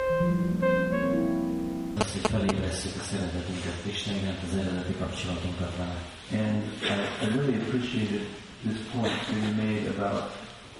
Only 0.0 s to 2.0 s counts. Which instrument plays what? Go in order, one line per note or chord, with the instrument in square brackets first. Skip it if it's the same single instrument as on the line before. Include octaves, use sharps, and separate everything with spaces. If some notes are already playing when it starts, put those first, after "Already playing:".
Already playing: [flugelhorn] C5
[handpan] E3
F3
G3
F3
A#3
[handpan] C4 [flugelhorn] C5
[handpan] C#4
[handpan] A#3 [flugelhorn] C#5
[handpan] C4
E4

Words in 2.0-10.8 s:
az, hogy felébresztjük a szeretetünket Krishna iránt, az eredeti kapcsolatunkat vele. And I, I really appreciated this point that you made about